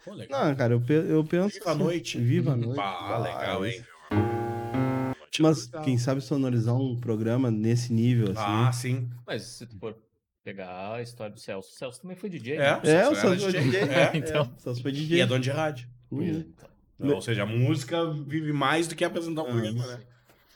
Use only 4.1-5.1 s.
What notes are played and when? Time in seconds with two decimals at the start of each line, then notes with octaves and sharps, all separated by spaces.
4.11 G#2
4.16 A#2
4.74 C3